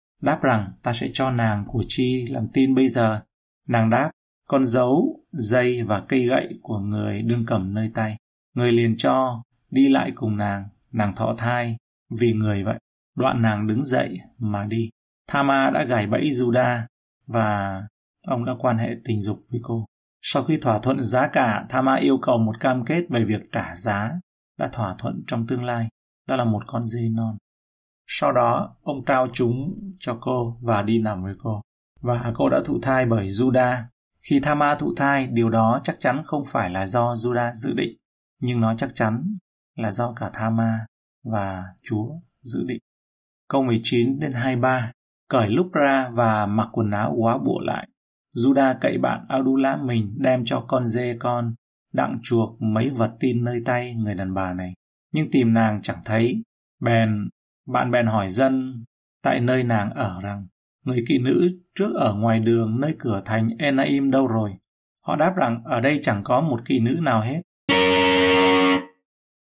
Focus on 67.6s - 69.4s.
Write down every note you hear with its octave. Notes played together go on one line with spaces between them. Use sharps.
C#4 A#4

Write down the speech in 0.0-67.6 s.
Đáp rằng, ta sẽ cho nàng của chi làm tin bây giờ. Nàng đáp, con dấu, dây và cây gậy của người đương cầm nơi tay. Người liền cho, đi lại cùng nàng, nàng thọ thai, vì người vậy. Đoạn nàng đứng dậy mà đi. Thama đã gài bẫy Juda và ông đã quan hệ tình dục với cô. Sau khi thỏa thuận giá cả, Thama yêu cầu một cam kết về việc trả giá đã thỏa thuận trong tương lai. Đó là một con dê non. Sau đó, ông trao chúng cho cô và đi nằm với cô. Và cô đã thụ thai bởi Juda. Khi Thama thụ thai, điều đó chắc chắn không phải là do Juda dự định, nhưng nó chắc chắn là do cả Thama và Chúa dự định. Câu 19 đến 23 Cởi lúc ra và mặc quần áo quá bộ lại. Juda cậy bạn Adula mình đem cho con dê con, đặng chuộc mấy vật tin nơi tay người đàn bà này. Nhưng tìm nàng chẳng thấy. Bèn, bạn bèn hỏi dân tại nơi nàng ở rằng, người kỵ nữ trước ở ngoài đường nơi cửa thành Enaim đâu rồi? Họ đáp rằng ở đây chẳng có một kỵ nữ nào hết.